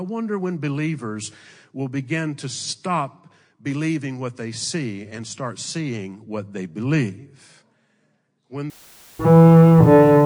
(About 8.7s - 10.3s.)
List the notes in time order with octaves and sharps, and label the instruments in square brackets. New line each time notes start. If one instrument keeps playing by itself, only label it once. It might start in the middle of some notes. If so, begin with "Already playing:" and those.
[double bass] E3
D3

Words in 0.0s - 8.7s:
wonder when believers will begin to stop believing what they see and start seeing what they believe. When